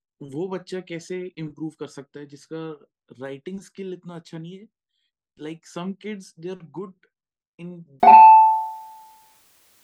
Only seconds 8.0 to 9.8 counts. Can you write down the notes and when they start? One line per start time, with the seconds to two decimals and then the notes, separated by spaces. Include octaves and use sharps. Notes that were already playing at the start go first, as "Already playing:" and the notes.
8.03 F#5 A5